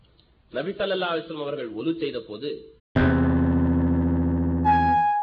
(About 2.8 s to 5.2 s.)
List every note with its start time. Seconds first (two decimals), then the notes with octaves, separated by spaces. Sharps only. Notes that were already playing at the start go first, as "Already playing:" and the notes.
2.96 E2 C3
4.66 G#5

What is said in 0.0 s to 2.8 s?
நபி சல்லா அலிஸ்லாம் அவர்கள் ஒலு செய்த போது